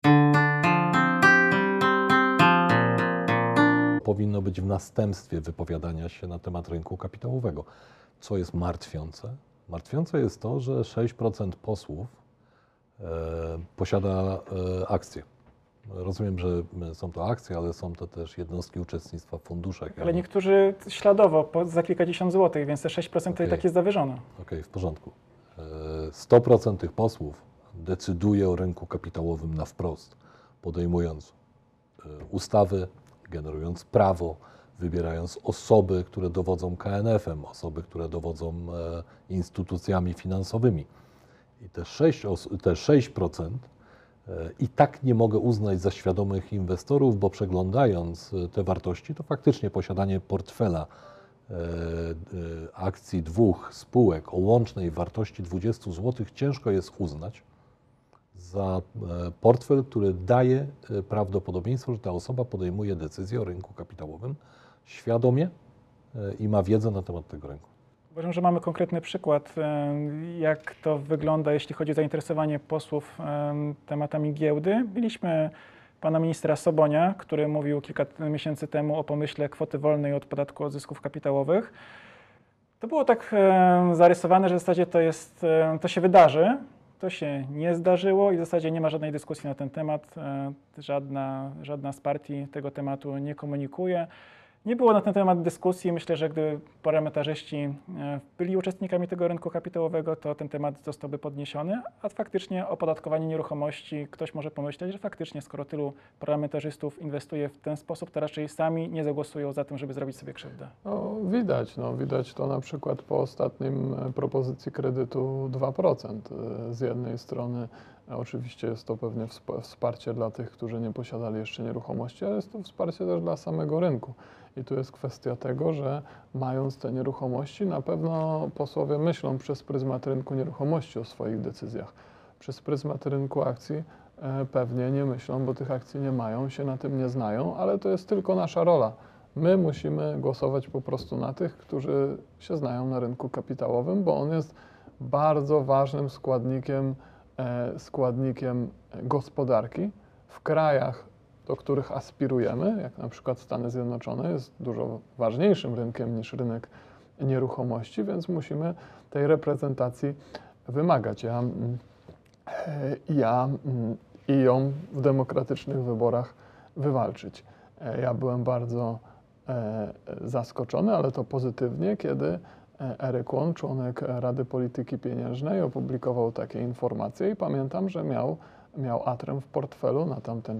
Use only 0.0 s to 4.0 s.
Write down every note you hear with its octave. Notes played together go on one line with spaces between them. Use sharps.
D3
D4
F3
C4
G4
G3
C4
C4
F3
A#2
A#2
A#2
D4